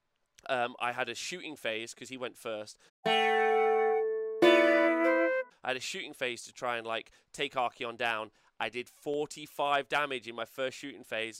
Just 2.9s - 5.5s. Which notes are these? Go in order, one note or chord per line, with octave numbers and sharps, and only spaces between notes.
A3 F#5 G5
B3 E4 F4 D5
C5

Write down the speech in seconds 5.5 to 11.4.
I had a shooting phase to try and like take Archaon down. I did 45 damage in my first shooting phase.